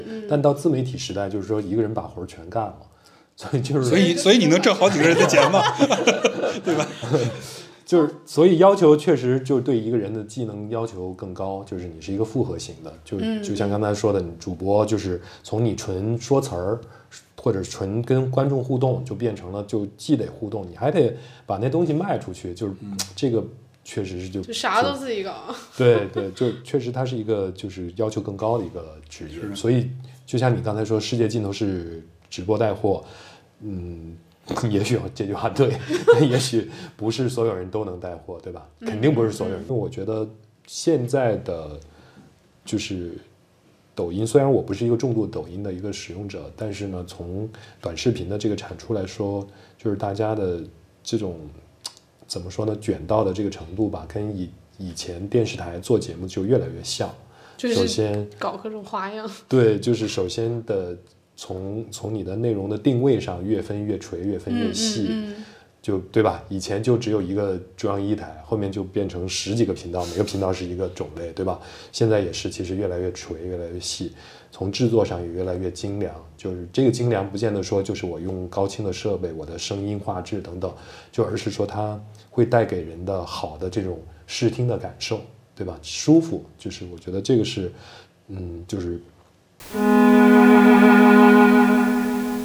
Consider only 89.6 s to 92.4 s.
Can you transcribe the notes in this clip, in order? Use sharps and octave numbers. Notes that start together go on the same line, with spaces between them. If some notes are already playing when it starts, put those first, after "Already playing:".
G#3 B3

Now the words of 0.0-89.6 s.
嗯嗯但到自媒体时代，就是说一个人把活儿全干了，所以就是所以所以你能挣好几个人的钱吗？对吧就是所以要求确实就对一个人的技能要求更高，就是你是一个复合型的，就嗯就像刚才说的，你主播就是从你纯说词儿或者纯跟观众互动，就变成了就既得互动，你还得把那东西卖出去，就是这个确实是就就啥都自己搞。对对，就确实它是一个就是要求更高的一个职业，所以就像你刚才说，世界尽头是直播带货，嗯，也许这句话对，但也许不是所有人都能带货，对吧？肯定不是所有人，因为我觉得现在的就是抖音，虽然我不是一个重度抖音的一个使用者，但是呢，从短视频的这个产出来说，就是大家的这种怎么说呢，卷到的这个程度吧，跟以以前电视台做节目就越来越像。就是首先，搞各种花样，对，就是首先的从从你的内容的定位上越分越垂，越分越细，嗯嗯就对吧？以前就只有一个中央一台，后面就变成十几个频道，每个频道是一个种类，对吧？现在也是，其实越来越垂，越来越细，从制作上也越来越精良。就是这个精良，不见得说就是我用高清的设备，我的声音画质等等，就而是说它会带给人的好的这种视听的感受，对吧？舒服，就是我觉得这个是，嗯，就是